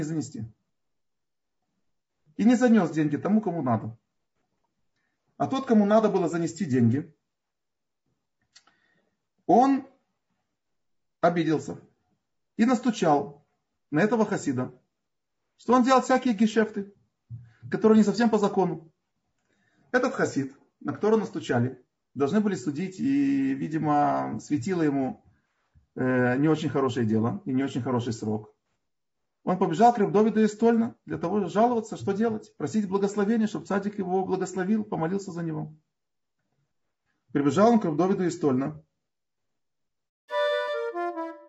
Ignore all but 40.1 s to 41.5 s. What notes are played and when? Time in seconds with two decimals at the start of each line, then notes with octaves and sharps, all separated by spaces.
40.31 B4 D5
40.52 B4
40.74 A#4
40.94 F4
41.15 E4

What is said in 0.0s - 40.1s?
занести. И не занес деньги тому, кому надо. А тот, кому надо было занести деньги, он обиделся и настучал на этого хасида, что он делал всякие гешефты, которые не совсем по закону. Этот хасид, на которого настучали, должны были судить, и, видимо, светило ему э, не очень хорошее дело и не очень хороший срок. Он побежал к Рабдовиду из Стольна для того, чтобы жаловаться, что делать, просить благословения, чтобы цадик его благословил, помолился за него. Прибежал он к Рабдовиду из Стольна